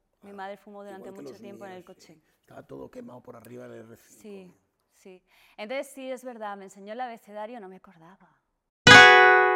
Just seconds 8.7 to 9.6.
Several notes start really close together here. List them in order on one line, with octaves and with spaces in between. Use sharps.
B4 G#4 F#4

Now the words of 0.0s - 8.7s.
Mi madre fumó durante mucho tiempo en el coche. sí. Estaba todo quemado por arriba del R5. Sí, sí. Entonces sí, es verdad, me enseñó el abecedario, no me acordaba.